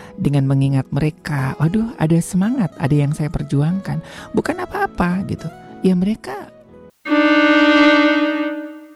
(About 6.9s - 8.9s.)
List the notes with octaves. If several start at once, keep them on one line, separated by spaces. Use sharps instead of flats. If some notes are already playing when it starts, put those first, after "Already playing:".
D4 D#4